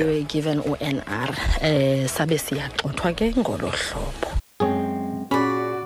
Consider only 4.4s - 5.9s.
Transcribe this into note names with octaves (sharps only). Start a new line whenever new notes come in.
F#2 G#3 C4 G#4 C#5
A#2 C#4 F#4 G#4 D5 B5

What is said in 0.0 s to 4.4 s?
we were given u-nr um sabe siyaxothwa ke ngolo hlobo.